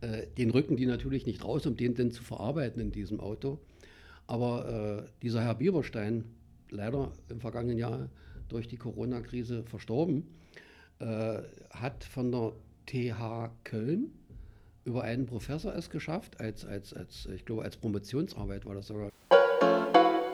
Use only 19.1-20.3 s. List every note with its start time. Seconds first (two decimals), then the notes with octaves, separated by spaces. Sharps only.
19.31 A#4 B4 C#5 G5 B5
19.61 F3 A3 C#4 F4
19.94 E4 F#4 B4 F5 F#5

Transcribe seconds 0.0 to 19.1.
den rücken die natürlich nicht raus, um den dann zu verarbeiten in diesem Auto. Aber äh, dieser Herr Bieberstein, leider im vergangenen Jahr durch die Corona-Krise verstorben, äh, hat von der TH Köln über einen Professor es geschafft, als, als, als, ich glaube, als Promotionsarbeit war das sogar